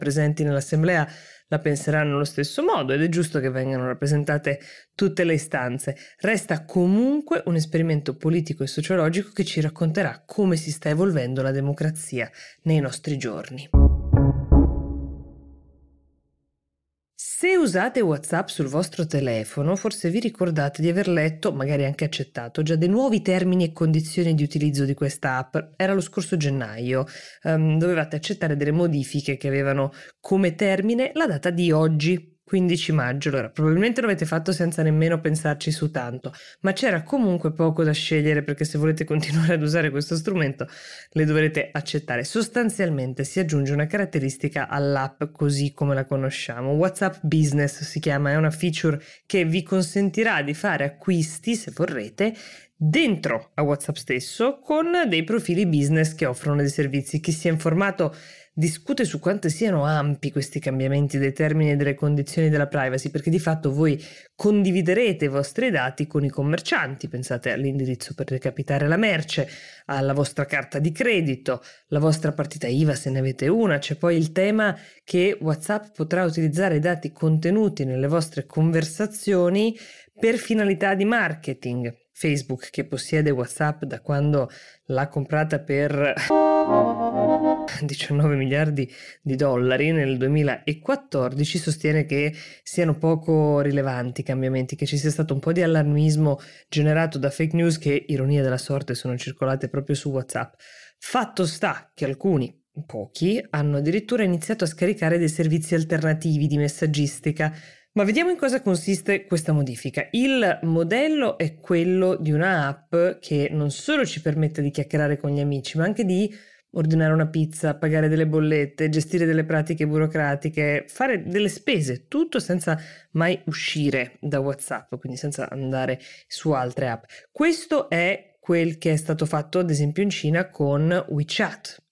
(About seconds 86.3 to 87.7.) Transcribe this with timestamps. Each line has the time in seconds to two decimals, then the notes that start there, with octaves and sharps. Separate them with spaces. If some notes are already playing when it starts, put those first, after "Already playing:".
Already playing: D#4 G4
86.66 A#2 G#3 C#4 F4
86.80 A#3
86.95 A#3
87.10 A#2 G#3 C4
87.24 C4 D#4
87.39 C4 D#4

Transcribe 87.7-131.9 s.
19 miliardi di dollari nel 2014 sostiene che siano poco rilevanti i cambiamenti, che ci sia stato un po' di allarmismo generato da fake news che, ironia della sorte, sono circolate proprio su WhatsApp. Fatto sta che alcuni Pochi hanno addirittura iniziato a scaricare dei servizi alternativi di messaggistica ma vediamo in cosa consiste questa modifica. Il modello è quello di una app che non solo ci permette di chiacchierare con gli amici, ma anche di ordinare una pizza, pagare delle bollette, gestire delle pratiche burocratiche, fare delle spese, tutto senza mai uscire da WhatsApp, quindi senza andare su altre app. Questo è quel che è stato fatto ad esempio in Cina con WeChat,